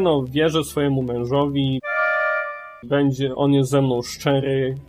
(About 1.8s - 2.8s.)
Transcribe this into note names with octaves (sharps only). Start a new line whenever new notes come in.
D5 D#5 F5 D6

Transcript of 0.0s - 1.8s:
no, wierzy swojemu mężowi,